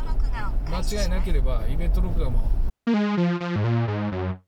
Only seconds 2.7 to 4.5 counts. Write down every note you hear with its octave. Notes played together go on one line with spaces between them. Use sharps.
A#3
G#3
F3
F3
G#2
A#2
G#2
F#2